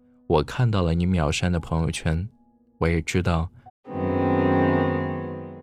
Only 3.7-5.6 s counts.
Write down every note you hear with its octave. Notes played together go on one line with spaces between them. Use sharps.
F#2 D#3 G#3 B3 C4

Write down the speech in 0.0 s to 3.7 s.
：“我看到了你秒删的朋友圈，我也知道